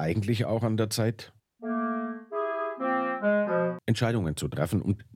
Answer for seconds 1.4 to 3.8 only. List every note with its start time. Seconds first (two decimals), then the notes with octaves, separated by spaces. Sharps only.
1.62 A3 A#3
2.32 E4 G4 G#4
2.79 F3 A#3 C4
3.21 G#3
3.46 B2 F3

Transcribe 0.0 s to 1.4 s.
eigentlich auch an der Zeit,